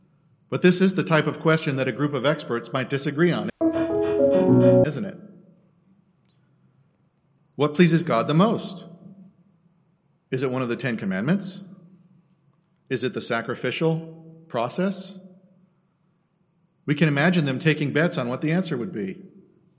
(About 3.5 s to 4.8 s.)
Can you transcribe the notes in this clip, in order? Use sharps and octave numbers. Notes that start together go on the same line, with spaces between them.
E4
E4
G#4
G#4
C#4
F#3
B2
C#4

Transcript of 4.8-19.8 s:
isn't it? What pleases God the most? Is it one of the Ten Commandments? Is it the sacrificial process? We can imagine them taking bets on what the answer would be.